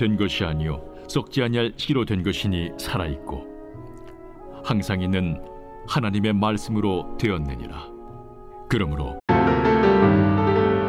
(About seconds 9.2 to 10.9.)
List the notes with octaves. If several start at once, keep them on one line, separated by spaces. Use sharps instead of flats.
D2 C3 F3 A3 A4
A#3 A#4
A3 A4
G3 G4
A1 G2 D#3
A4
G4
A3 A4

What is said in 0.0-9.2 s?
된 것이 아니요 썩지 아니할 씨로 된 것이니 살아 있고 항상 있는 하나님의 말씀으로 되었느니라. 그러므로